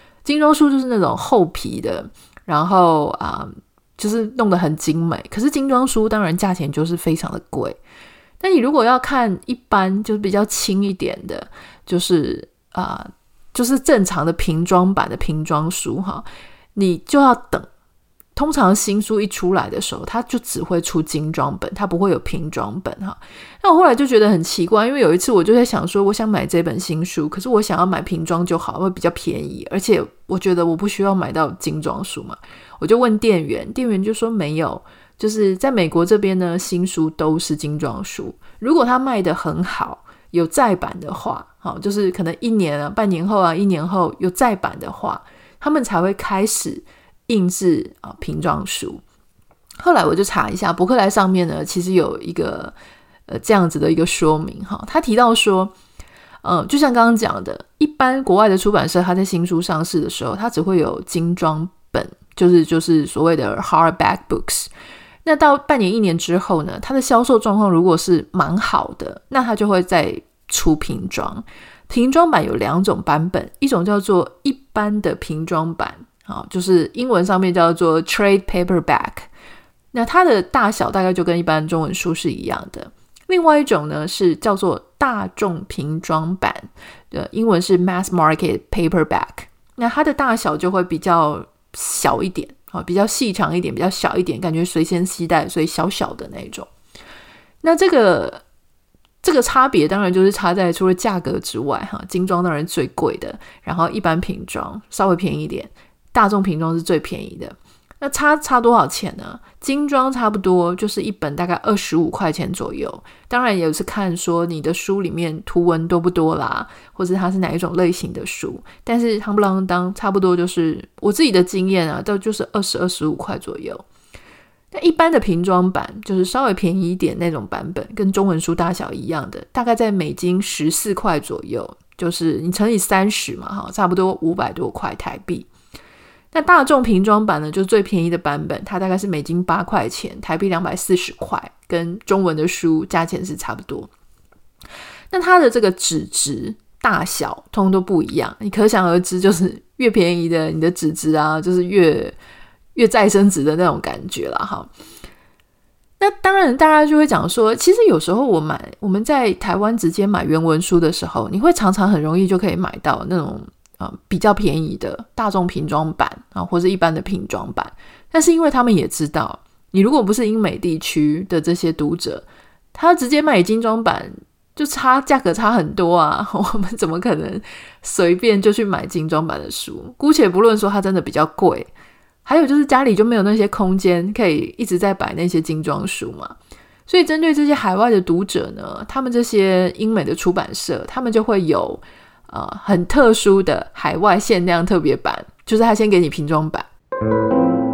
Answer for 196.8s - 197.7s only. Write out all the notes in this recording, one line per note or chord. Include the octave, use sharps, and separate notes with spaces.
C5
A2
B4
F3 C4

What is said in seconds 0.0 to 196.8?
精装书就是那种厚皮的，然后啊。就是弄得很精美，可是精装书当然价钱就是非常的贵。但你如果要看一般就是比较轻一点的，就是啊、就是正常的平装版的平装书哈，你就要等，通常新书一出来的时候，它就只会出精装本，它不会有平装本哈。那我后来就觉得很奇怪，因为有一次我就在想说，我想买这本新书，可是我想要买平装就好，会比较便宜，而且我觉得我不需要买到精装书嘛。我就问店员，店员就说没有，就是在美国这边呢，新书都是精装书。如果它卖得很好，有再版的话，好，就是可能一年啊、半年后啊、一年后有再版的话，他们才会开始。印制啊，平装书。后来我就查一下，博客来上面呢，其实有一个呃这样子的一个说明哈。他提到说，嗯，就像刚刚讲的，一般国外的出版社，他在新书上市的时候，他只会有精装本，就是就是所谓的 hardback books。那到半年、一年之后呢，它的销售状况如果是蛮好的，那他就会再出平装。平装版有两种版本，一种叫做一般的平装版。啊，就是英文上面叫做 trade paperback，那它的大小大概就跟一般中文书是一样的。另外一种呢是叫做大众平装版，的英文是 mass market paperback，那它的大小就会比较小一点啊，比较细长一点，比较小一点，感觉随身携带，所以小小的那一种。那这个这个差别当然就是差在除了价格之外，哈，精装当然最贵的，然后一般平装稍微便宜一点。大众平装是最便宜的，那差差多少钱呢？精装差不多就是一本大概二十五块钱左右，当然也是看说你的书里面图文多不多啦，或者它是哪一种类型的书。但是夯不啷当差不多就是我自己的经验啊，都就是二十二十五块左右。那一般的平装版就是稍微便宜一点那种版本，跟中文书大小一样的，大概在美金十四块左右，就是你乘以三十嘛，哈，差不多五百多块台币。那大众平装版呢，就是最便宜的版本，它大概是美金八块钱，台币两百四十块，跟中文的书价钱是差不多。那它的这个纸质大小通通都不一样，你可想而知，就是越便宜的，你的纸质啊，就是越越再生纸的那种感觉了哈。那当然，大家就会讲说，其实有时候我买我们在台湾直接买原文书的时候，你会常常很容易就可以买到那种。啊，比较便宜的大众平装版啊，或者一般的平装版，但是因为他们也知道，你如果不是英美地区的这些读者，他直接买精装版就差价格差很多啊， 我们怎么可能随便就去买精装版的书？姑且不论说它真的比较贵，还有就是家里就没有那些空间可以一直在摆那些精装书嘛，所以针对这些海外的读者呢，他们这些英美的出版社，他们就会有。呃，很特殊的海外限量特别版，就是他先给你瓶装版，